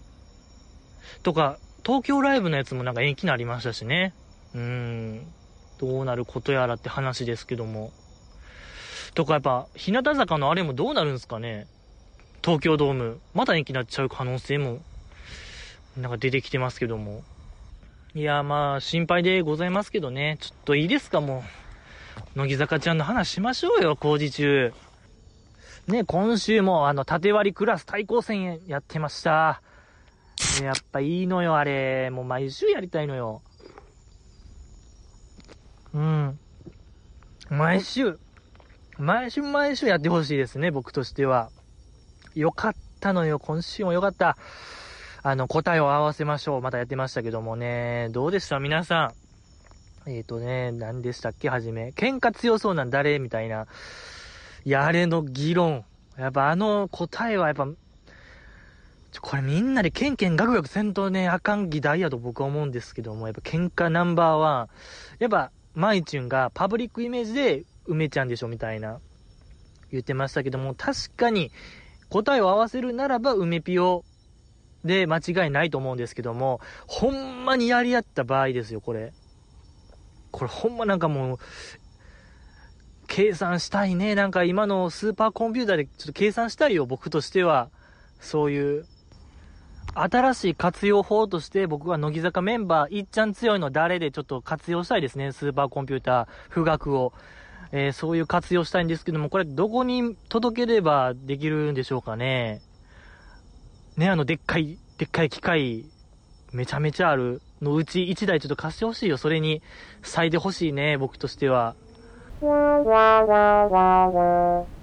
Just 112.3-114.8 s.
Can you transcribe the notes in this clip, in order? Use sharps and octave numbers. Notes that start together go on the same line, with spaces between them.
D4
A3
G#3
F#3
F3